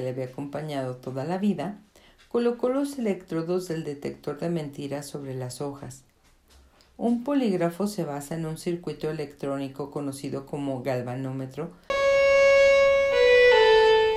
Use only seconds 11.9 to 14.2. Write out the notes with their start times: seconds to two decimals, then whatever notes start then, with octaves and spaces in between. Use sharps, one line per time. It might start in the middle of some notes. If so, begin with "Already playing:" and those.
Already playing: C#5
13.13 B4
13.52 A4